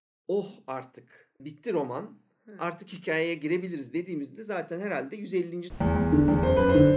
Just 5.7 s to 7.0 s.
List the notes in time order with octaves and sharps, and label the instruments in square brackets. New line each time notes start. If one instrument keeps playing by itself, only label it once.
[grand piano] E2
E2
D3
E2
F#2 C5
F#2 B4
C5
D3